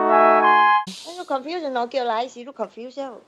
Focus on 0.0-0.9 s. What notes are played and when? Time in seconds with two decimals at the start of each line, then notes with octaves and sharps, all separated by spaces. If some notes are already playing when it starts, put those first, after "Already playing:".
Already playing: A3 D#4 F#4
0.09 E5 G#5
0.41 G#5 C6